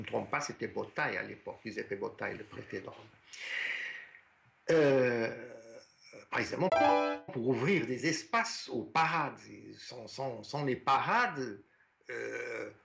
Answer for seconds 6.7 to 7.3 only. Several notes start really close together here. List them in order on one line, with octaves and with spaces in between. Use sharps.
E5 G5 D4 G#5 B4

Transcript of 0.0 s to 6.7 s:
me trompe pas, c'était Bottaille à l'époque, Giuseppe Bottaille, le préfet de Rome. Euh, précisément